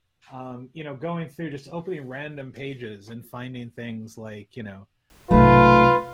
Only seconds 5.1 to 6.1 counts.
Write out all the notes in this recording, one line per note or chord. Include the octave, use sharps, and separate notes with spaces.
B1 G#2 C3 A3 F4 B4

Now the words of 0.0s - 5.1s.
Um, you know, going through just opening random pages and finding things like, you know,